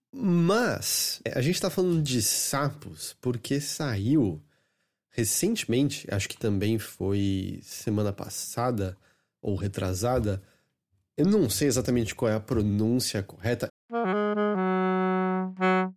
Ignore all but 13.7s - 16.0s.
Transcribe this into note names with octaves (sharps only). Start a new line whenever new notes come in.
A#3
F#3
G#3
G#3
F#3
F#3